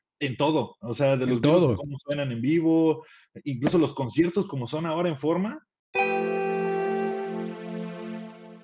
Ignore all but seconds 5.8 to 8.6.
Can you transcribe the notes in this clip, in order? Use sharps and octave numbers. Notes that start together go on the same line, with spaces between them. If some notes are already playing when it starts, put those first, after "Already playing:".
F3 A3 G4 B4 G5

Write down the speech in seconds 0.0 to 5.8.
en todo. O sea, de los Beatles, cómo suenan en vivo, incluso los conciertos como son ahora en forma,